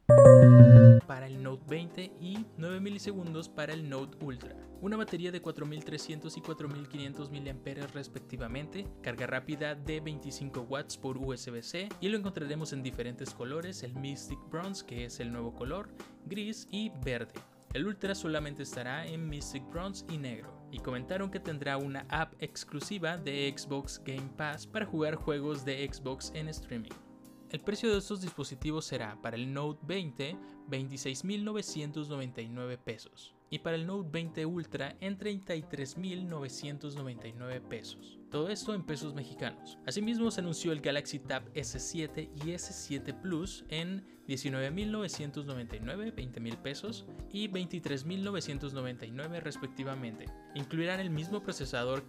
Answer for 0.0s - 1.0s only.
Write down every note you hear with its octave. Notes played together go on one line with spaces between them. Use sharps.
B2 D5
C#5
B2 C5 D5
B2
A#2
A#2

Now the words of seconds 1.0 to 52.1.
para el Note 20 y 9 milisegundos para el Note Ultra. Una batería de 4300 y 4500 mAh respectivamente, carga rápida de 25 watts por USB-C y lo encontraremos en diferentes colores, el Mystic Bronze que es el nuevo color, gris y verde. El Ultra solamente estará en Mystic Bronze y negro, y comentaron que tendrá una app exclusiva de Xbox Game Pass para jugar juegos de Xbox en streaming. El precio de estos dispositivos será para el Note 20 26.999 pesos y para el Note 20 Ultra en 33.999 pesos. Todo esto en pesos mexicanos. Asimismo se anunció el Galaxy Tab S7 y S7 Plus en 19.999, 20 mil pesos y 23.999 respectivamente. Incluirán el mismo procesador